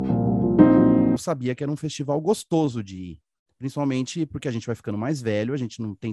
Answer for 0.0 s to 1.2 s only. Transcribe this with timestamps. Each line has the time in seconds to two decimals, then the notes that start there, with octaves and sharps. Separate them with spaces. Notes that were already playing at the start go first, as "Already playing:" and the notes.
Already playing: C2
0.09 A#2 F3
0.25 C2
0.42 A#2 F3
0.59 A#1 C4 D#4
0.75 A#2 F#3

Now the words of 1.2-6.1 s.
sabia que era um festival gostoso de ir, principalmente porque a gente vai ficando mais velho, a gente não tem